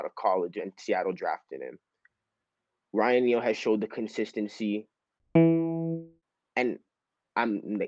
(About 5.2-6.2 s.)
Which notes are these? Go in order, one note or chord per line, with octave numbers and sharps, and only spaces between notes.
E3